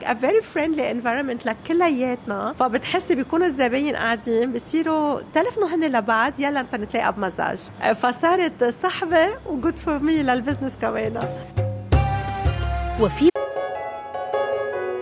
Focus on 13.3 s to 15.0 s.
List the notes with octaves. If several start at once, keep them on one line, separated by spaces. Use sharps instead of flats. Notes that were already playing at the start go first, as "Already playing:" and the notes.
G#4 C#5
C#5 F#5
E5 G#5
C#5 F#5
G#4 C#5
G#4 C#5
F#4 B4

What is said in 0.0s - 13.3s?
a very friendly environment لكلياتنا. فبتحسي بيكونوا الزباين قاعدين بصيروا تلفنوا هن لبعض يلا نتلاقى بمزاج. فصارت صحبة و good for me لل business كمان. وفي